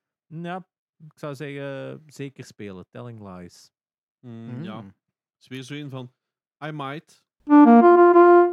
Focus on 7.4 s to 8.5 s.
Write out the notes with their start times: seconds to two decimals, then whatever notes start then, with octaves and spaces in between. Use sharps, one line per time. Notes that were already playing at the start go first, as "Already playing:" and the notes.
7.50 D4
7.66 A#3
7.82 F4
7.97 F4
8.14 F4